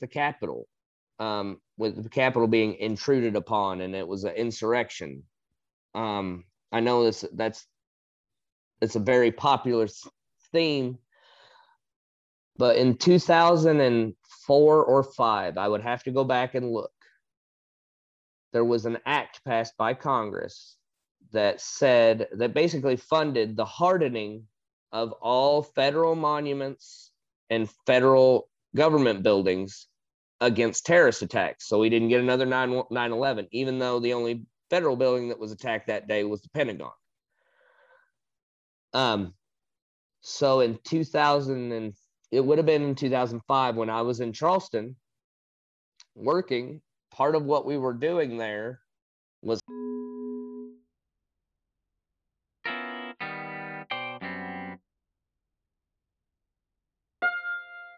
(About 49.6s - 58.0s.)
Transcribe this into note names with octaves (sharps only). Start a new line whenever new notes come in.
B3 G#4
B3 C#4 E4 F4 A#4
D#3 G3 B3
B2 C5 D5 G5
F#2 G3 B3 C4
F5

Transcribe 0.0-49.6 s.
the Capitol um with the Capitol being intruded upon and it was an insurrection. Um i know this that's it's a very popular theme but in 2004 or 5 i would have to go back and look. There was an act passed by congress that said that basically funded the hardening of all federal monuments and federal government buildings against terrorist attacks. So we didn't get another 9 9 11, even though the only federal building that was attacked that day was the Pentagon. Um, so in 2000, and it would have been in 2005 when I was in Charleston working, part of what we were doing there was